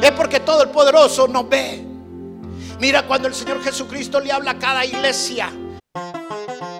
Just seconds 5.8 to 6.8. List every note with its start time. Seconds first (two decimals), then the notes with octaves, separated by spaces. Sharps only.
5.95 F3
6.14 E4
6.30 G#3
6.48 B3
6.61 F3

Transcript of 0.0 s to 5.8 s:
Es porque todo el Poderoso nos ve. Mira cuando el Señor Jesucristo le habla a cada iglesia.